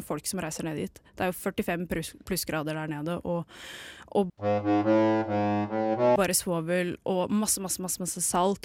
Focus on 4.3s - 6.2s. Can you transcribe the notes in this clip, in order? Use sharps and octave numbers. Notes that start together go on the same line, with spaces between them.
G#2
G#2
A2
G#2
A2
B2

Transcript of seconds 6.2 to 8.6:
bare svovel og masse, masse, masse, masse salt